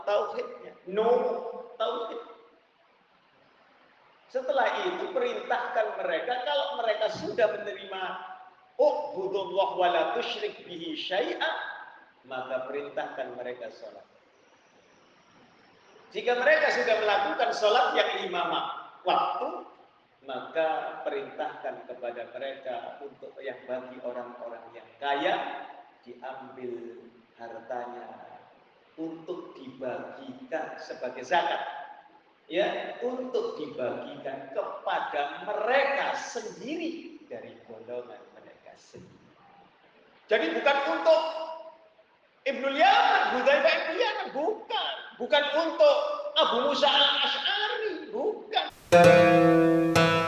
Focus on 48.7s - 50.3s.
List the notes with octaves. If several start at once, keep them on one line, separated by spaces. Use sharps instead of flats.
F3
E3
E3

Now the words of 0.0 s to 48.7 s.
tauhidnya, no tauhid. Setelah itu perintahkan mereka kalau mereka sudah menerima Ubudullah bihi syai'a maka perintahkan mereka sholat. Jika mereka sudah melakukan sholat yang lima waktu, maka perintahkan kepada mereka untuk yang bagi orang-orang yang kaya diambil hartanya untuk dibagikan sebagai zakat ya untuk dibagikan kepada mereka sendiri dari golongan. Jadi bukan untuk Ibnu Yaman, Hudzaifah Ibnu Yaman, bukan. Bukan untuk Abu Musa al-Ash'ari, bukan.